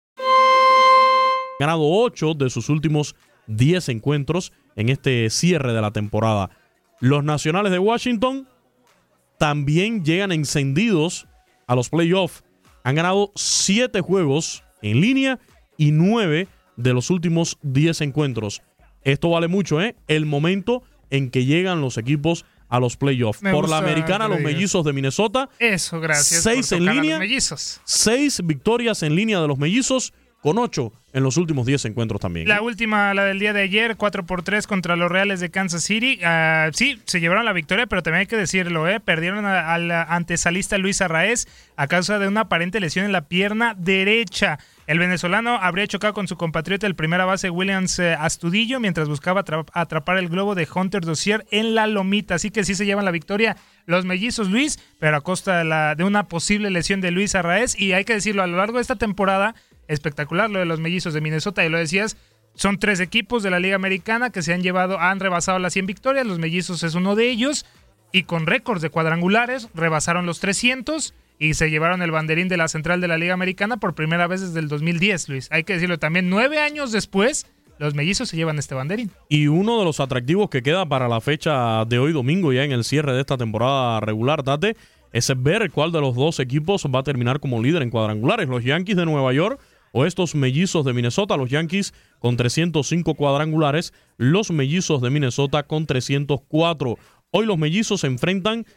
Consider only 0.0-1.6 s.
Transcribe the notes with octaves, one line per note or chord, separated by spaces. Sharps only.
C5 C6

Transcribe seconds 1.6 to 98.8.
ganado ocho de sus últimos 10 encuentros en este cierre de la temporada. Los Nacionales de Washington también llegan encendidos a los playoffs. Han ganado siete juegos en línea y nueve de los últimos 10 encuentros. Esto vale mucho, ¿eh? El momento en que llegan los equipos a los playoffs. Por la americana, los mellizos de Minnesota. Eso, gracias. Seis en línea. mellizos. Seis victorias en línea de los mellizos, con ocho en los últimos 10 encuentros también. La última, la del día de ayer, 4 por 3 contra los Reales de Kansas City. Ah, sí, se llevaron la victoria, pero también hay que decirlo, ¿eh? perdieron al antesalista Luis Arraez a causa de una aparente lesión en la pierna derecha. El venezolano habría chocado con su compatriota, el primera base Williams eh, Astudillo, mientras buscaba atra- atrapar el globo de Hunter Dossier en la lomita. Así que sí se llevan la victoria los mellizos Luis, pero a costa de, la- de una posible lesión de Luis Arraez. Y hay que decirlo, a lo largo de esta temporada, espectacular lo de los mellizos de Minnesota, y lo decías, son tres equipos de la Liga Americana que se han llevado, han rebasado las 100 victorias, los mellizos es uno de ellos, y con récords de cuadrangulares, rebasaron los 300 y se llevaron el banderín de la central de la Liga Americana por primera vez desde el 2010, Luis. Hay que decirlo también, nueve años después, los mellizos se llevan este banderín. Y uno de los atractivos que queda para la fecha de hoy domingo, ya en el cierre de esta temporada regular, Tate, es ver cuál de los dos equipos va a terminar como líder en cuadrangulares. Los Yankees de Nueva York o estos mellizos de Minnesota. Los Yankees con 305 cuadrangulares, los mellizos de Minnesota con 304. Hoy los mellizos se enfrentan